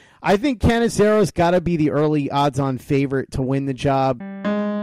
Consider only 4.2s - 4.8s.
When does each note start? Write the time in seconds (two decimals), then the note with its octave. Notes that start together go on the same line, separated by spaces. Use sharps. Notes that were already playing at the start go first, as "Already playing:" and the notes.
Already playing: G3
4.45 G#3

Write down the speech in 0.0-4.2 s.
I think Catanzaro's got to be the early odds on favorite to win the job,